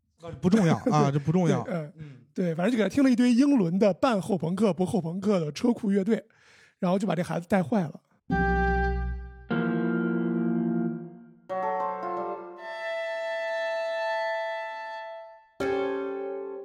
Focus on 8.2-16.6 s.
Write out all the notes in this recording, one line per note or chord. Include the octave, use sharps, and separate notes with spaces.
B1 F3 C4 G4
E3 F3 A#3
F#3
A4
C5
F4
G3
E5 A5
C#4 G4 A4 C5 C#5